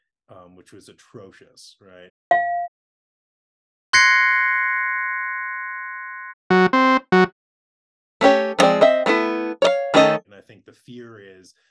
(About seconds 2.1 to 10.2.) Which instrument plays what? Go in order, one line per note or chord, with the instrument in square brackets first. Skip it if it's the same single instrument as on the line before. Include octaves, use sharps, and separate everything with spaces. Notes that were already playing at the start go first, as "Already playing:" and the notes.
[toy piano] F5
[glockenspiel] C6 F#6 G#6 A#6 C7 C#7
[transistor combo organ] F#3
C4
F#3
[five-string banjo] A3 C#4 G4 C#5
E3 F3 G#3 C4 D5
C4 D#5 E5
G3 A3 B3 E4
C#5 D5 F5
D#3 A3 C#4 A4 D#5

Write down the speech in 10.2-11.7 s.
And i think the fear is